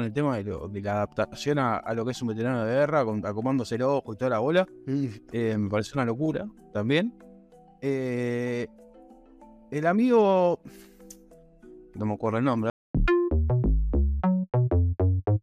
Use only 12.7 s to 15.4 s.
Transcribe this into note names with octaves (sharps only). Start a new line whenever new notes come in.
D1
F4
D#2
B2
G#1
C#2
F#3
B2
F2
F#2
G#2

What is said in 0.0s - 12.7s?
el tema de, la adaptación a, lo que es un veterano de guerra, con, acomodándose el ojo y toda la bola. Eh, me parece una locura también. Eh, el amigo. No me acuerdo el nombre